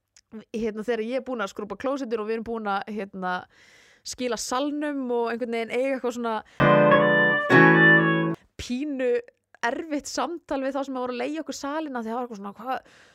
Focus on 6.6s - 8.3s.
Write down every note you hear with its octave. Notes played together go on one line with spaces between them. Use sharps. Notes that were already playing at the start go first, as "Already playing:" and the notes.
Already playing: D3 F3 G#3 B3 D4 C5
C#5
D5
E3 A3 C#4 F#4 B4 C#5
D5
C#5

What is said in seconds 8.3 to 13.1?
pínu erfitt samtal við þá sem voru að leiða okkur salina því það var eitthvað svona hvað,